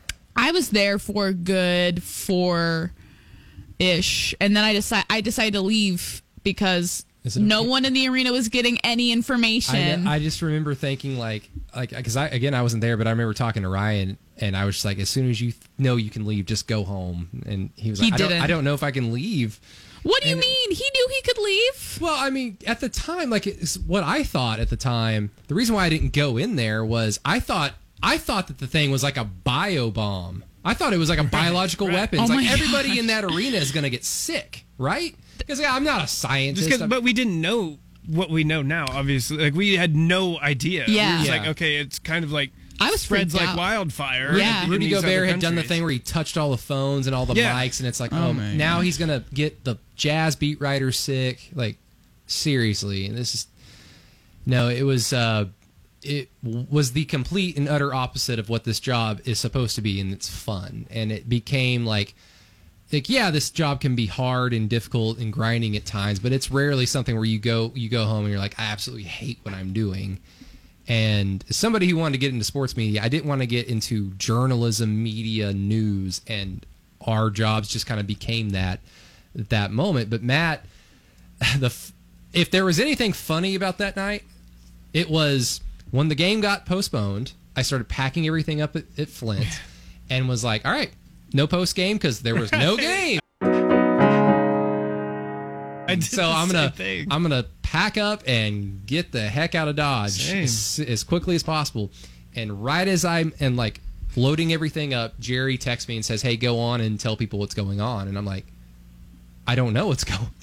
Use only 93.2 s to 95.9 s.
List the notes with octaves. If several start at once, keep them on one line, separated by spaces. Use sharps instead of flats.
F#3 B3 D#4
F#3 B3 D#4
C#3 G#3 D#4
C#3 G#3 D#4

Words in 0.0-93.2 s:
I was there for a good four ish, and then I decide I decided to leave because no okay? one in the arena was getting any information. I just remember thinking like like because I again I wasn't there, but I remember talking to Ryan and I was just like, as soon as you th- know you can leave, just go home. And he was He like, I don't, didn't. I don't know if I can leave. what do you and- mean? He knew he could leave. Well, I mean, at the time, like what I thought at the time. The reason why I didn't go in there was I thought I thought that the thing was like a bio bomb. I thought it was like a biological weapon. Oh It's like my everybody in that arena is going to get sick, right? Because yeah, I'm not a scientist. Just 'cause- but we didn't know what we know now. Obviously, like we had no idea. Yeah. it was Yeah. like okay, it's kind of like I was spreads like out. wildfire. Yeah. Rudy these Gobert had done the thing where he touched all the phones and all the Yeah. mics, and it's like, Oh oh, my now he's gonna get the jazz beat writer sick. Like, seriously, and this is no. It was uh, it was the complete and utter opposite of what this job is supposed to be, and it's fun, and it became like. Like yeah, this job can be hard and difficult and grinding at times, but it's rarely something where you go you go home and you're like, I absolutely hate what I'm doing. And somebody who wanted to get into sports media, I didn't want to get into journalism, media, news, and our jobs just kind of became that at that moment. But Matt, the if there was anything funny about that night, it was when the game got postponed. I started packing everything up at, at Flint, and was like, "All right, no post game because there was no game.